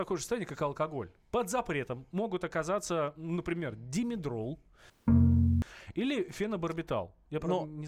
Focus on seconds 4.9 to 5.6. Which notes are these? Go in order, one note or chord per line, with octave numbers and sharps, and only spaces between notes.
F2 C3 A#3